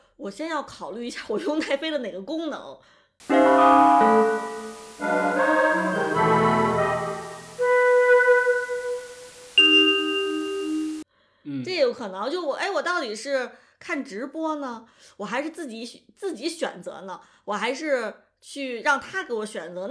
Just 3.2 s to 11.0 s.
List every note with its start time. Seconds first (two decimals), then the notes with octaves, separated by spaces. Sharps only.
3.30 C#4 D#4 G4 C5 E5 F5
3.46 B5 C#6 F#6
3.58 F5 G#5 B5 D6 D#6
4.01 A3 A4 B5 F#6
5.01 F#3 G#3 D4 B4 F5
5.36 D#4 C5 C#5
5.73 F#3 E4
5.92 C3 D#3 G#3 G6
6.15 E2 B2 E3 A3 A4 B5
6.77 G4 D#5
7.58 B4
9.58 D#4 G4 F7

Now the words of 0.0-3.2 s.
我先要考虑一下 我用奈飞的哪个功能，